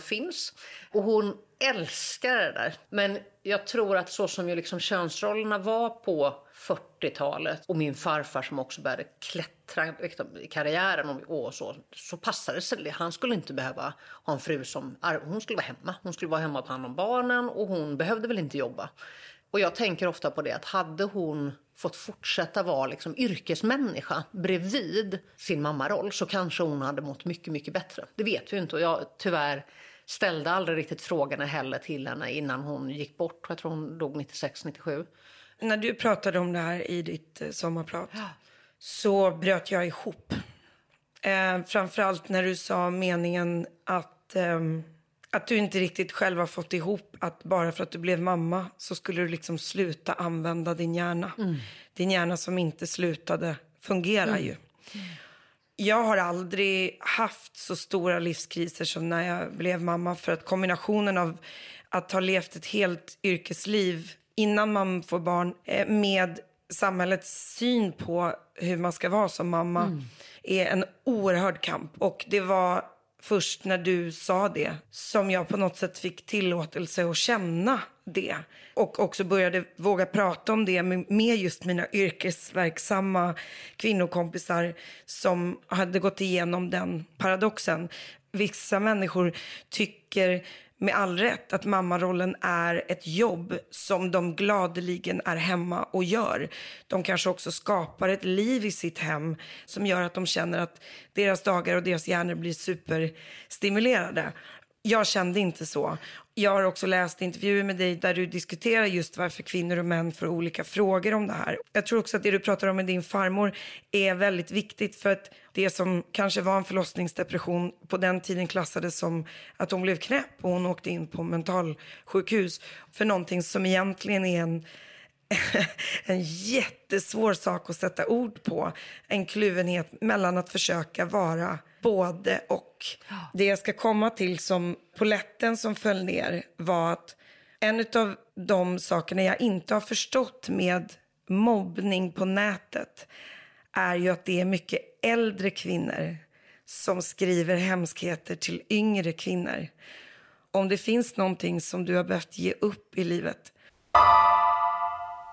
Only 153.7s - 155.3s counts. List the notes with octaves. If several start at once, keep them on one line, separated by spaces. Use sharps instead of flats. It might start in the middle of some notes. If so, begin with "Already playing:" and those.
F5 A5 B5 D6 D#6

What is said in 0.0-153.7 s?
finns. Och hon älskar det där. Men jag tror att så som ju liksom könsrollerna var på 40-talet och min farfar som också började klättra liksom, i karriären och, så, så passade det sig. Han skulle inte behöva ha en fru som, hon skulle vara hemma. Hon skulle vara hemma och ta hand om barnen och hon behövde väl inte jobba. Och jag tänker ofta på det att hade hon fått fortsätta vara liksom yrkesmänniska bredvid sin mammaroll så kanske hon hade mått mycket, mycket bättre. Det vet vi inte och jag tyvärr ställde aldrig riktigt frågorna heller till henne innan hon gick bort. Jag tror hon dog 96, 97. När du pratade om det här i ditt eh, sommarprat så bröt jag ihop. Eh, framförallt när du sa meningen att, eh, att du inte riktigt själv har fått ihop att bara för att du blev mamma så skulle du liksom sluta använda din hjärna. Mm. Din hjärna som inte slutade fungera mm. ju. Jag har aldrig haft så stora livskriser som när jag blev mamma. För att kombinationen av att ha levt ett helt yrkesliv innan man får barn eh, med samhällets syn på hur man ska vara som mamma mm. är en oerhörd kamp. Och det var först när du sa det som jag på något sätt fick tillåtelse att känna det. Och också började våga prata om det med just mina yrkesverksamma kvinnokompisar som hade gått igenom den paradoxen. Vissa människor tycker med all rätt att mammarollen är ett jobb som de gladeligen är hemma och gör. De kanske också skapar ett liv i sitt hem som gör att de känner att deras dagar och deras hjärnor blir superstimulerade. Jag kände inte så. Jag har också läst intervjuer med dig där du diskuterar just varför kvinnor och män får olika frågor om det här. Jag tror också att det du pratar om med din farmor är väldigt viktigt för att det som kanske var en förlossningsdepression på den tiden klassades som att hon blev knäpp och hon åkte in på mentalsjukhus för någonting som egentligen är en en jättesvår sak att sätta ord på. En kluvenhet mellan att försöka vara både och. Det jag ska komma till som poletten som föll ner var att en av de sakerna jag inte har förstått med mobbning på nätet är ju att det är mycket äldre kvinnor som skriver hemskheter till yngre kvinnor. Om det finns någonting som du har behövt ge upp i livet,